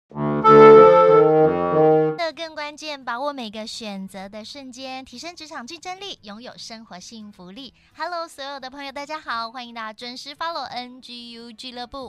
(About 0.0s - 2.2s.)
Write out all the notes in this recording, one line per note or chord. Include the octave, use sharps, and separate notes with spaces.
D2
D2 A4
F3
D#3
F2
D#3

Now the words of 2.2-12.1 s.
的更关键，把握每个选择的瞬间，提升职场竞争力，拥有生活幸福力。Hello，所有的朋友，大家好，欢迎大家准时 follow NGU 俱乐部。